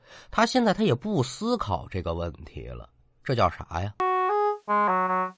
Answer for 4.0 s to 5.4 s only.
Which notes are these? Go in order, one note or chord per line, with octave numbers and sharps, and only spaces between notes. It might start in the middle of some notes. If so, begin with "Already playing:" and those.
Already playing: F#4
G#4
G#3
F#3
F#3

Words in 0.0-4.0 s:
他现在他也不思考这个问题了，这叫啥呀？